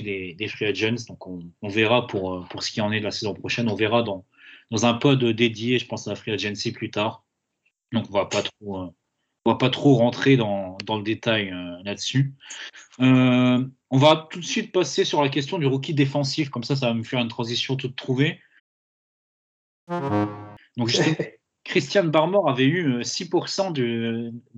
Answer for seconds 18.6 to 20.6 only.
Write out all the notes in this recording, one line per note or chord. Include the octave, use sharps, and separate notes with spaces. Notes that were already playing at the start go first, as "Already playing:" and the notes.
F3
C#3
G#2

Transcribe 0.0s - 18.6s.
des, free agents. Donc on, verra pour, euh, ce qui en est de la saison prochaine. On verra dans, un pod dédié, je pense, à la free agency plus tard. Donc on va pas trop, euh, on va pas trop rentrer dans, le détail euh, là-dessus. Euh, on va tout de suite passer sur la question du rookie défensif. Comme ça, ça va me faire une transition toute trouvée.